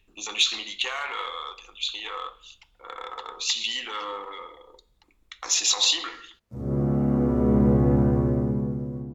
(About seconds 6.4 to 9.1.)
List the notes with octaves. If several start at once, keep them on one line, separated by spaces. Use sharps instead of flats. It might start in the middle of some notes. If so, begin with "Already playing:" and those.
C#2 B2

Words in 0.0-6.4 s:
des industries médicales, euh, des industries euh, euh, civiles assez sensibles.